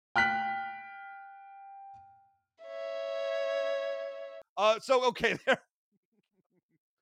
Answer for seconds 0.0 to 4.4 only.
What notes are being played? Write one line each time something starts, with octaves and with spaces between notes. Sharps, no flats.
G5 F6 F#6 B6
C#5 E5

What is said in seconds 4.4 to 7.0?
Uh, so okay, there.